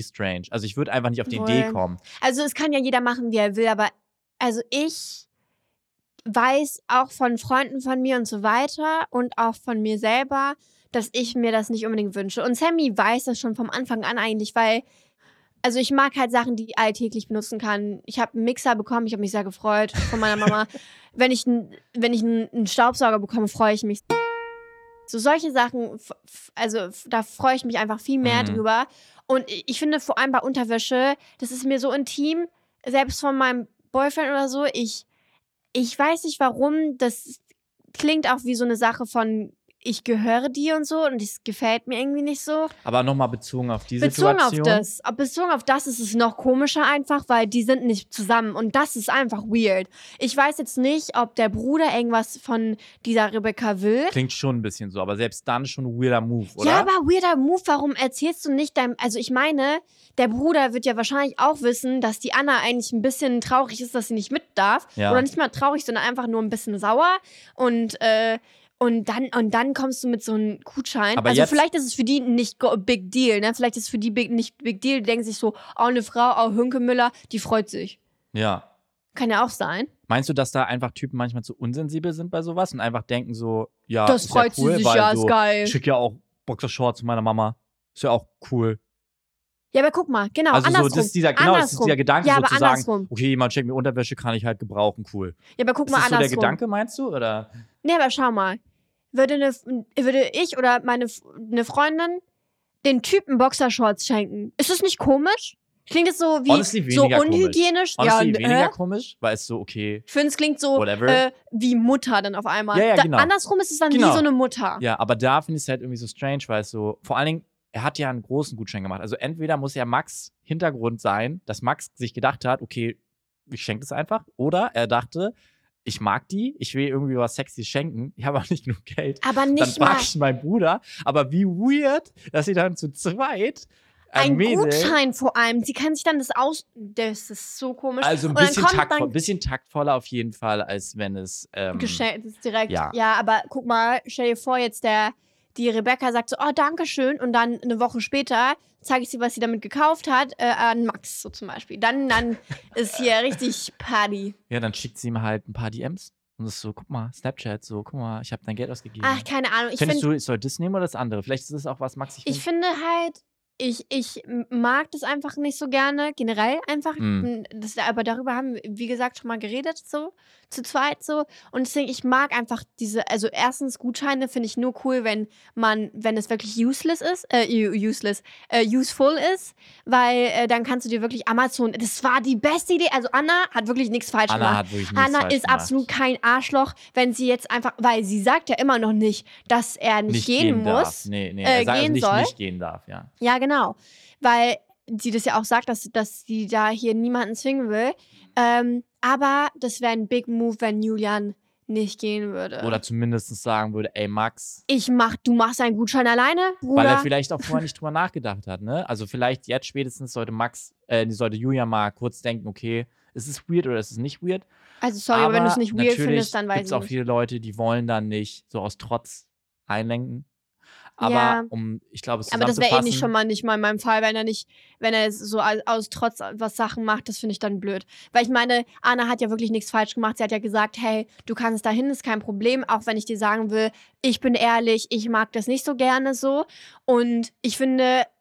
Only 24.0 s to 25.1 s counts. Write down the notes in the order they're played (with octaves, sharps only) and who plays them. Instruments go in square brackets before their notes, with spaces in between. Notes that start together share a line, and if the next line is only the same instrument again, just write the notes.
[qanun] A#4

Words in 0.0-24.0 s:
strange. Also ich würde einfach nicht auf die Idee Voll. kommen. Also es kann ja jeder machen, wie er will, aber also ich weiß auch von Freunden von mir und so weiter und auch von mir selber, dass ich mir das nicht unbedingt wünsche. Und Sammy weiß das schon vom Anfang an eigentlich, weil also ich mag halt Sachen, die ich alltäglich benutzen kann. Ich habe einen Mixer bekommen, ich habe mich sehr gefreut von meiner Mama. wenn ich, wenn ich einen Staubsauger bekomme, freue ich mich.